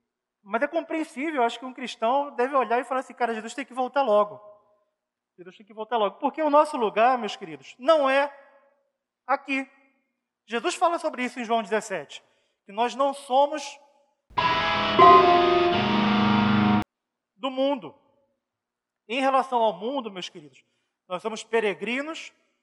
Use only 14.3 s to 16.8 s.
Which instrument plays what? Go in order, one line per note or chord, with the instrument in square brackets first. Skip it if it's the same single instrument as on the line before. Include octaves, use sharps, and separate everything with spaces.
[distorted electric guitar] G#3 E4 [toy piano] B5
[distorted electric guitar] F3 D#5 [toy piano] F#4 F5
[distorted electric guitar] G#2 A#3